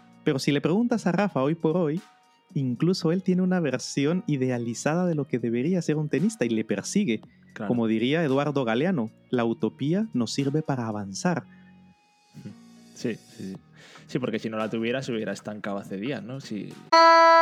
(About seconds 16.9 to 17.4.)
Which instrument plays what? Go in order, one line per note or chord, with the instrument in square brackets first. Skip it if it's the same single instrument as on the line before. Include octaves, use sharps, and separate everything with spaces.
[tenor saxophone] E4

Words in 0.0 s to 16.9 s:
Pero si le preguntas a Rafa hoy por hoy, incluso él tiene una versión idealizada de lo que debería ser un tenista y le persigue. Como diría Eduardo Galeano, la utopía nos sirve para avanzar. Sí, sí, sí. porque si no la tuviera, se hubiera estancado hace días, ¿no? Si,